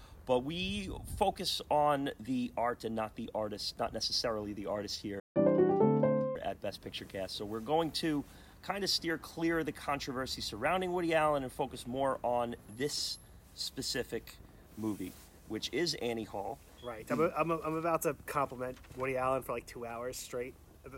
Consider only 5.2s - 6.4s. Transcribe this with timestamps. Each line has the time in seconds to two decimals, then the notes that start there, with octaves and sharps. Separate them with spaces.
5.36 E3 G3 D4 D5
5.46 C5
5.58 F#4
5.69 G4
5.80 D3 A3 C4 A4
6.03 C5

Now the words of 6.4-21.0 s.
at Best Picture Cast. So we're going to kind of steer clear of the controversy surrounding Woody Allen and focus more on this specific movie, which is Annie Hall. Right. I'm, I'm, I'm about to compliment Woody Allen for like two hours straight